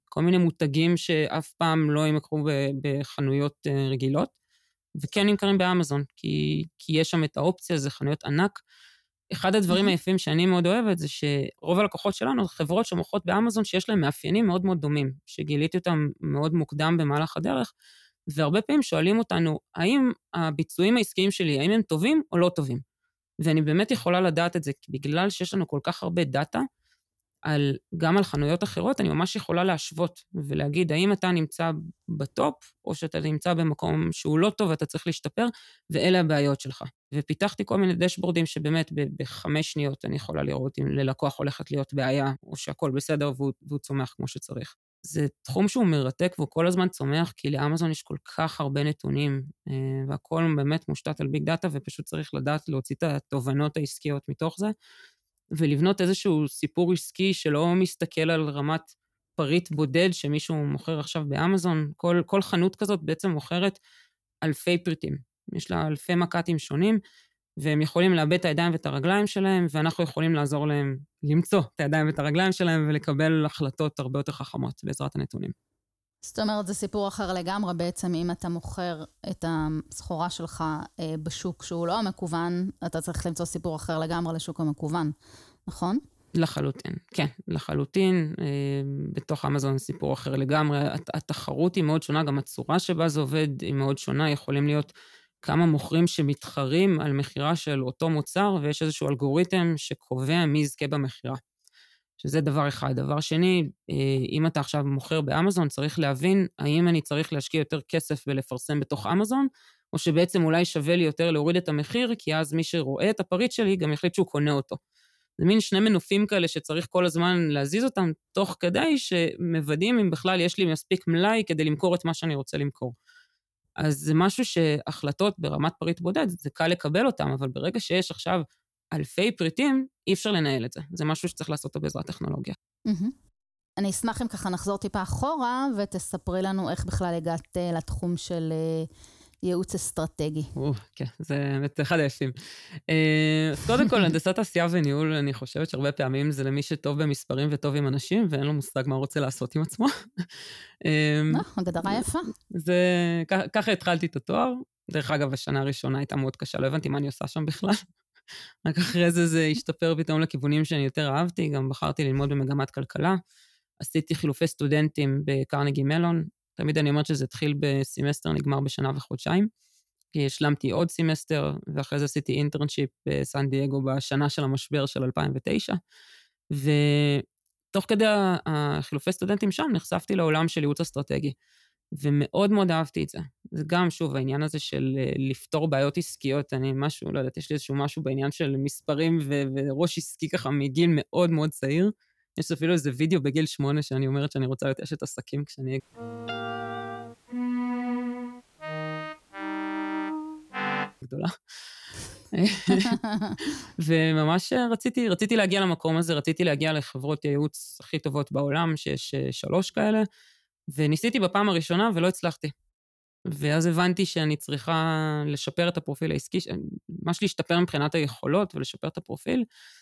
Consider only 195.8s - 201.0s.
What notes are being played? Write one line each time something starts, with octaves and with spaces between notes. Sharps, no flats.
A2 A#3
G4 F5
B3
D#3 D#4
G3 D#4
D3 G3 B3 C4